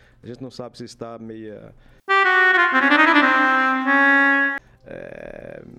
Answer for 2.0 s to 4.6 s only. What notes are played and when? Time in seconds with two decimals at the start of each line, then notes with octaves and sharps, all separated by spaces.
2.09 G4
2.25 F#4
2.53 F#4
2.57 F4
2.74 C4
2.81 C#4
2.90 D4
2.97 D#4
3.06 E4
3.14 D4
3.22 C4
3.86 C#4